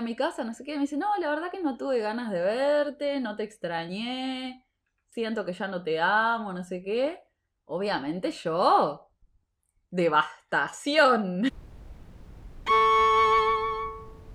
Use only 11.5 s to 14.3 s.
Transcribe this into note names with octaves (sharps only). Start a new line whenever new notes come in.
A4 C#6